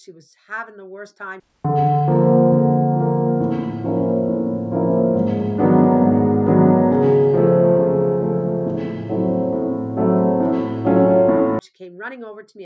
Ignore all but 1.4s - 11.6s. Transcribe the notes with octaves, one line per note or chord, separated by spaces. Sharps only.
D3
F3 A#3
D3
F3 A#3
A2
F3 A#3 C#4 E4
A2
F3 A#3 C#4 E4
G#2
D#3 F#3 B3 D4
G#2
D#3 F#3 B3 D4
C#3
F3 A3
C#3
F3 A3
A2
F#3 A3 C4 E4
A2
F#3 A3 C4 E4
A2
F#3 A3 C#4 F4
A2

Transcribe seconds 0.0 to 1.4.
She was having the worst time.